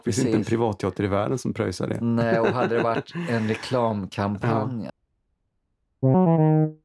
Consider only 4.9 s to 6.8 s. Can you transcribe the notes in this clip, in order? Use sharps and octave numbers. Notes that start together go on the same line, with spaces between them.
C3
F#3
E3
D#3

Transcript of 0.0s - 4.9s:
Det finns inte en privatteater i världen som pröjsar det. Nej, och hade det varit en reklamkampanj, ja.